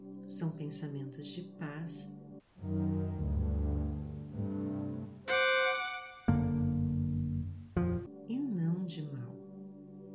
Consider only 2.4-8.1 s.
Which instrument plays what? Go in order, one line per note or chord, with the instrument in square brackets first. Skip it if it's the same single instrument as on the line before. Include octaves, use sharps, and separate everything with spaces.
[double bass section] F#2 D#3
D2 G2
G2 C3 A3
[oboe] C5 [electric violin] F#5 D6
[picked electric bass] G1 F#2 D3 A#3
D#1 F2 F3